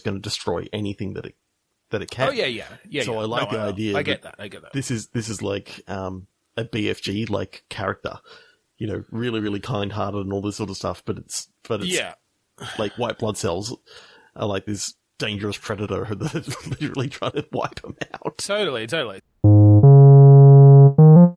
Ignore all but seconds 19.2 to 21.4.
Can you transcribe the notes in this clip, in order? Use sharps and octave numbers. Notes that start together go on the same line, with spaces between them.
G#2
C#3
D#3
F3